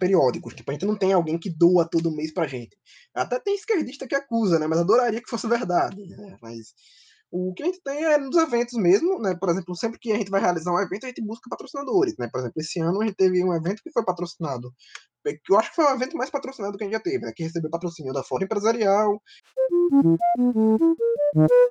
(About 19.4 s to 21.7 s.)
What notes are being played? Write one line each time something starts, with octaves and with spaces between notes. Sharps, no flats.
C5
F4
C#4
E3
F5
B3
A3
E4
A#4
D5
D#3
B4